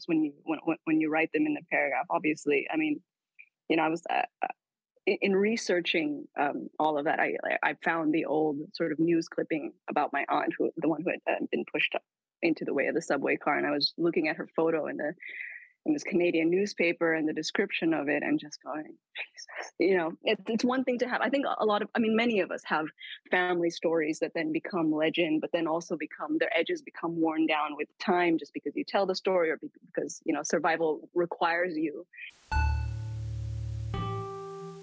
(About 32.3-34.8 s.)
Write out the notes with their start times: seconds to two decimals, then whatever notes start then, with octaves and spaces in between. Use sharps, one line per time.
32.52 D2 A2 A5 F#6
33.94 E3 G4